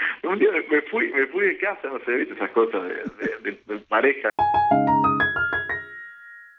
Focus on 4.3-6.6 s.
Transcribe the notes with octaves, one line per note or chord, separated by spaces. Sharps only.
G#5
G#5
C#3 G#3 D#4 F5
A#5
D#6
G#6
F6
G#6
A#6